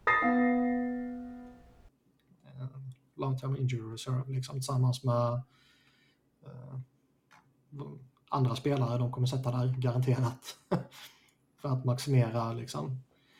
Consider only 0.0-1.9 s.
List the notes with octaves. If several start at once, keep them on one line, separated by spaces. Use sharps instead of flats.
D#6 A6 A#6 C7
B3 F5